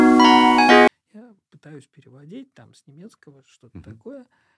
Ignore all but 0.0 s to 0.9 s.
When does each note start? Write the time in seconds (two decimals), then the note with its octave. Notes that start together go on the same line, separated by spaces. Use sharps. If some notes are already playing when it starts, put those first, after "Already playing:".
Already playing: B3 D#4 F#4
0.20 B5
0.24 F#5 A#5
0.58 G#5
0.69 B3 F4 G#4 D#5 F#5